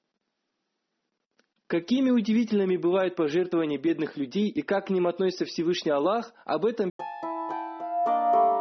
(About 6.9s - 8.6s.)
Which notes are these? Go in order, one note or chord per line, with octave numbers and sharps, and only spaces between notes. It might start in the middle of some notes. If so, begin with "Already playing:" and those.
G#5 A5
E4
F#5 G5 A5
F5
A#3 D4 D5 D#5
G3 A3 A#4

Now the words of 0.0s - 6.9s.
Какими удивительными бывают пожертвования бедных людей и как к ним относится Всевышний Аллах, об этом